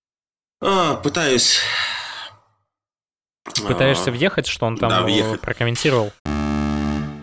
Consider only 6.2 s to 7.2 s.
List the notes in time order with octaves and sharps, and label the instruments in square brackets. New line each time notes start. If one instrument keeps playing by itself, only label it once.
[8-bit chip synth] D2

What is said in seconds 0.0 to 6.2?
а, пытаюсь... Пытаешься а, въехать, что он там да, въехать. прокомментировал?